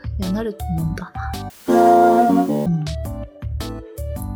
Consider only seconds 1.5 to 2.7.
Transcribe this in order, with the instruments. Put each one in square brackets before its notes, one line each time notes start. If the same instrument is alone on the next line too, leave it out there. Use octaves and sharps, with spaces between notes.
[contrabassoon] F2 [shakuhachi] A#3
[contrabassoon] F#2
D2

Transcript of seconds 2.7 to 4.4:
うん。